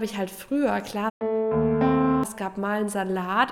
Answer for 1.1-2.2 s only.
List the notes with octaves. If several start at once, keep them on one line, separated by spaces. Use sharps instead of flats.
A3
D#2
C4